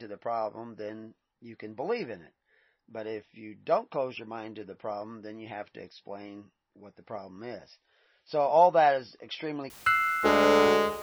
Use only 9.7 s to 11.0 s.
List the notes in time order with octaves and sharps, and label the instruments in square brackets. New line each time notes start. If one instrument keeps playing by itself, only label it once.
[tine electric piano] E6 F#6 C7
[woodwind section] D2 [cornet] G#3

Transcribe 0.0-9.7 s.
to the problem then you can believe in it but if you don't close your mind to the problem then you have to explain what the problem is so all that is extremely